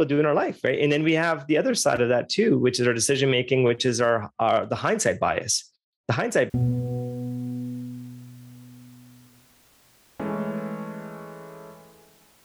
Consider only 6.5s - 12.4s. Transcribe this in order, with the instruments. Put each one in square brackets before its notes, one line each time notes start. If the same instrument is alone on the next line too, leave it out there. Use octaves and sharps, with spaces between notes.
[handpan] B2 B3
[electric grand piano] E3 G#3 A3 C#4